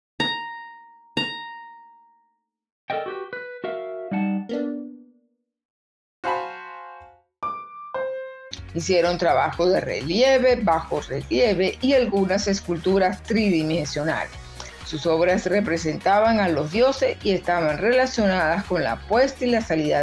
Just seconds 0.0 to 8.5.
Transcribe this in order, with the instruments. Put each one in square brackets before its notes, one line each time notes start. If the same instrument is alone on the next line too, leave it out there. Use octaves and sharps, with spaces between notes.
[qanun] A#5
A#5
[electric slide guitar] A4 A#4 D5 D#5 G5
F#4 G4 B4
B4
F#4 A#4 E5 F5
G3 D#4 F#5 A5
[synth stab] A#3 B3 D4
[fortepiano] F#4 C5 F5 G#5 A5 B5
[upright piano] D6
C5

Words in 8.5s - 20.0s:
Hicieron trabajo de relieve, bajo relieve y algunas esculturas tridimensionales. Sus obras representaban a los dioses y estaban relacionadas con la puesta y la salida